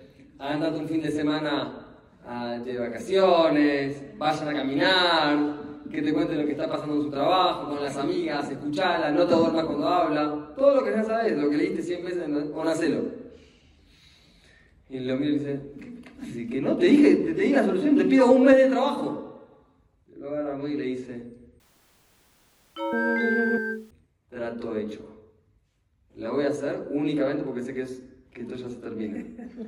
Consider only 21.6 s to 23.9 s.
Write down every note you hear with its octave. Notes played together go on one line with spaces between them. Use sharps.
E4 C#5 A#5
A#3 G6
A3 G4 A4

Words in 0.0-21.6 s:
andate un fin de semana de vacaciones, vayan a caminar, que te cuente lo que está pasando en su trabajo, con las amigas, escuchala, no te duermas cuando habla, todo lo que ya sabes, lo que leíste 100 veces, bueno, hacelo. Y lo mira y dice, que no te dije, te, di la solución, te pido un mes de trabajo. Lo agarra muy y le dice,